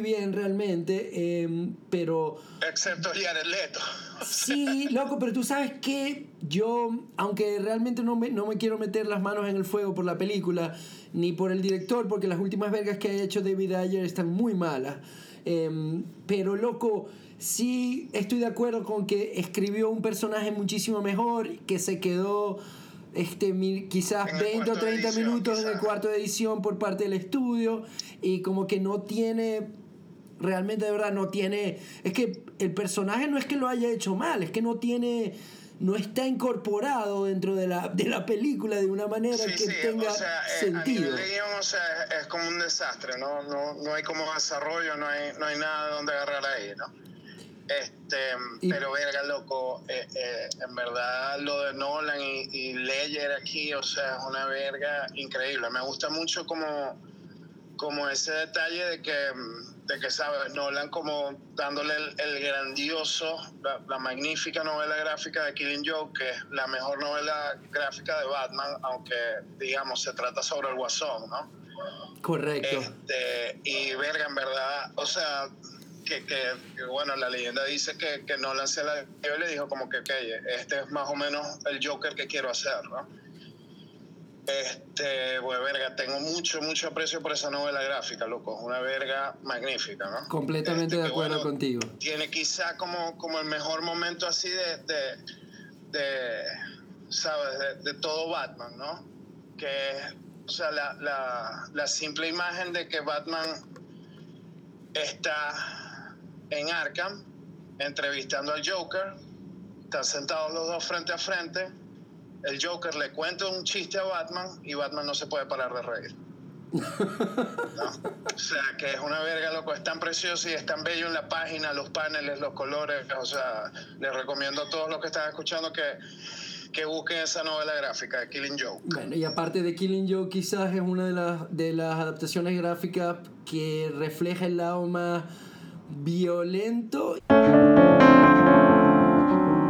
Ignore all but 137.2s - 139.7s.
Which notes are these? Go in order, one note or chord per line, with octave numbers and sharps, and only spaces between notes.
A3 C#4
D3
D4
D3
F3 C#4
D3
C4
D3
D3 C4
F3
C#4
A3
A3
D3
F3
D4
F#3
D#3